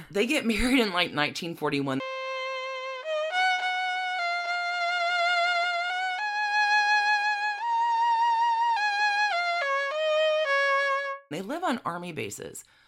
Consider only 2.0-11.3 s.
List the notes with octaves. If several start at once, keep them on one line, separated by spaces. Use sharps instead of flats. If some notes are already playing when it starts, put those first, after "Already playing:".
Already playing: C5
D#5
F#5
F#5
F5
F5
F#5
G#5
A#5
G#5
F5
C#5
D#5
C#5